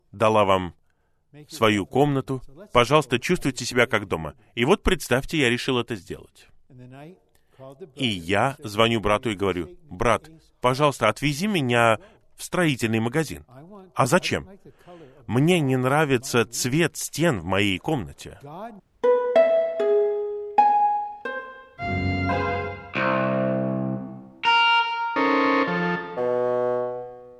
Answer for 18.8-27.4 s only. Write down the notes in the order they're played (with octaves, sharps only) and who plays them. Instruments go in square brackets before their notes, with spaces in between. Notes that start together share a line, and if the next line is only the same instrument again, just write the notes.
[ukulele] B4
E5
G#4
G#5
C5
[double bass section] G1 C#2 F#2 [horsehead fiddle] F5
[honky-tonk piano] G#4 B4 C5
[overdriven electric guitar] C2
A#4
[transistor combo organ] C#4 D#4 A4 A#4 C5 C#5
F3 A4
[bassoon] B2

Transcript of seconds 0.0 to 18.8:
дала вам свою комнату, пожалуйста, чувствуйте себя как дома. И вот представьте, я решил это сделать. И я звоню брату и говорю, брат, пожалуйста, отвези меня в строительный магазин. А зачем? Мне не нравится цвет стен в моей комнате.